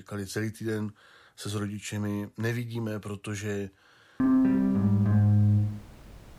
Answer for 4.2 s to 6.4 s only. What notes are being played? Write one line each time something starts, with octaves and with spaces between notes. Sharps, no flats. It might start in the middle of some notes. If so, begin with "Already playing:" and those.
Already playing: C3
G3
G#2
G#2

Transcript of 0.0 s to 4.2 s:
Říkali, celý týden se s rodičemi nevidíme, protože